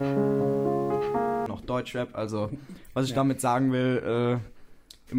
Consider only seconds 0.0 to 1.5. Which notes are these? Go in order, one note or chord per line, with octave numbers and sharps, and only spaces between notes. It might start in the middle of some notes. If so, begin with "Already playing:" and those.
Already playing: C#3
G#3
C#3
F4
G#4
A#3